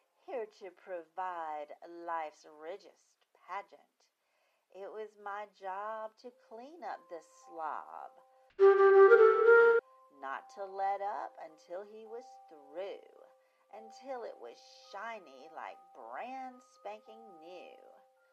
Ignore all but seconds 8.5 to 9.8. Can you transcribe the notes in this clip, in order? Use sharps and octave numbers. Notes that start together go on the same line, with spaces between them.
G4
G4
G4
A#4
A4
A#4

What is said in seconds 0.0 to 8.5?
here to provide life's richest pageant. It was my job to clean up this slob